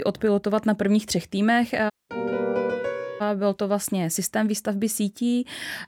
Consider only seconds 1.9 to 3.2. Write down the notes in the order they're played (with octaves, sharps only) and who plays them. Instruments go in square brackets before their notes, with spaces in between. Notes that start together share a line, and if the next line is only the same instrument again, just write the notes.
[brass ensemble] B2 G3 A#3 [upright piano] A#4
[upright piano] A#4
B4
B4
B4
C#5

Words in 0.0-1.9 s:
odpilotovat na prvních třech týmech.